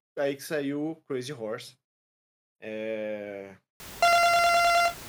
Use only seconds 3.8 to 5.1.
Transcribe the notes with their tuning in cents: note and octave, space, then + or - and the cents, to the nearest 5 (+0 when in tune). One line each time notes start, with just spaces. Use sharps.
F5 -25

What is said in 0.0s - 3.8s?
aí que saiu Crazy Horse. É...